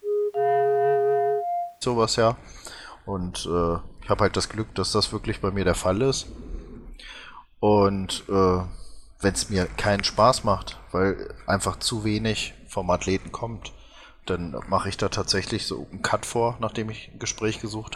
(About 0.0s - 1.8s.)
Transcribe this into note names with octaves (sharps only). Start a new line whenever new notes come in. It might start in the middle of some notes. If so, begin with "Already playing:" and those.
G#4
G#4 F5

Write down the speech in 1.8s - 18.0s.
sowas ja. Und äh, ich habe halt das Glück, dass das wirklich bei mir der Fall ist. Und äh, wenn es mir keinen Spaß macht, weil einfach zu wenig vom Athleten kommt, dann mache ich da tatsächlich so einen Cut vor, nachdem ich ein Gespräch gesucht